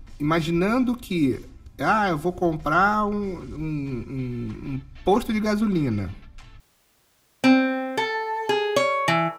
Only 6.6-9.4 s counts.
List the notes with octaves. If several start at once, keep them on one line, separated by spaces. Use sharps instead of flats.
C4
A4
G#4
C#5
E3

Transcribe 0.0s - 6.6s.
imaginando que, ah, eu vou comprar um, um- um- um posto de gasolina.